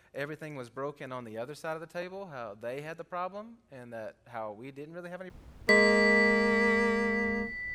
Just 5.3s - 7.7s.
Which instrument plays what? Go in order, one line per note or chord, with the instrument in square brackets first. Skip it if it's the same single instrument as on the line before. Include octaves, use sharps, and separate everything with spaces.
[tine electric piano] G#3 [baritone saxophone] A#3 [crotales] B6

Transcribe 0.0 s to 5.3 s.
everything was broken on the other side of the table, how they had the problem, and that how we didn't really have any